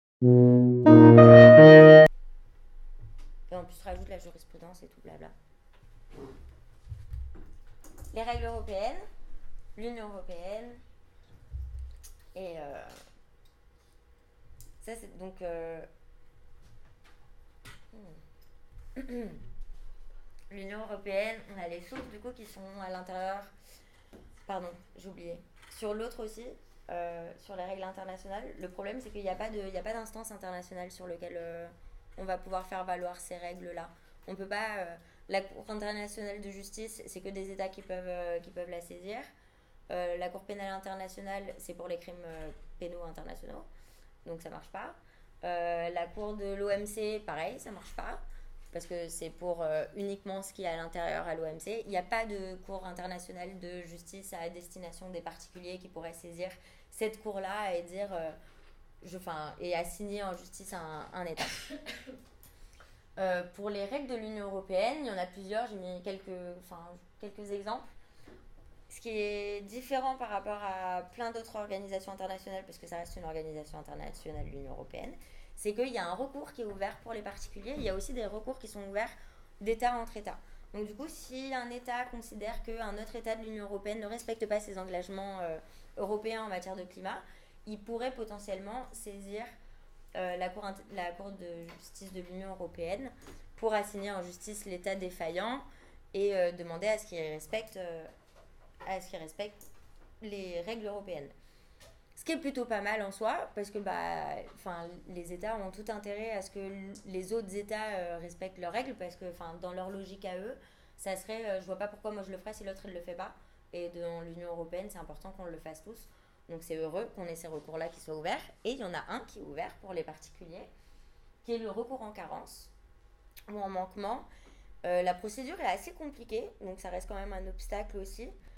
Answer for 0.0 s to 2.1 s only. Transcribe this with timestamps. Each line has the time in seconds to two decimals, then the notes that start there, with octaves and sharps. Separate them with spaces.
0.23 B2
0.86 A#2 D#4
1.17 D#5
1.58 D#3